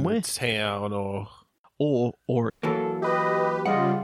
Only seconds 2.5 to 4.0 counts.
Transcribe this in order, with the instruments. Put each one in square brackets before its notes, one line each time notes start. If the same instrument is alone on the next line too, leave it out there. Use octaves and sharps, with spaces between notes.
[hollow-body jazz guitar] E3 F#3 A#3 [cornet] A4
[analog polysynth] G4 B4 [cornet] D#5
[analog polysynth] C#3 G3 F4 [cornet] D#5 [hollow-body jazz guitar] F#5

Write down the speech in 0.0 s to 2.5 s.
somewhere, town or or or